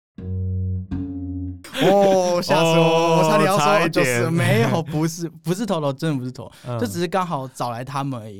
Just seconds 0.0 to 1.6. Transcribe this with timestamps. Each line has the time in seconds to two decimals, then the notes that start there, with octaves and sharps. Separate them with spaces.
0.18 F#2
0.91 F2 C#4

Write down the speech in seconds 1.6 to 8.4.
哦！吓死我！我差点要说就是没有，不是不是头头，真的不是头头，嗯、就只是刚好找来他们而已。